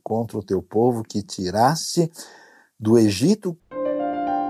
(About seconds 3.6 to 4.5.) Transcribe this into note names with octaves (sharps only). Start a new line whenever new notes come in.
E3 G3 D4 F4 C5
D5
F5
F5
G5